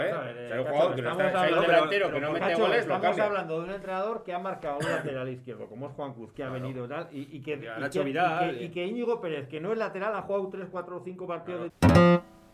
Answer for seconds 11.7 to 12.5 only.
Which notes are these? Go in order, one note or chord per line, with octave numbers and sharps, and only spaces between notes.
F2
E2
F3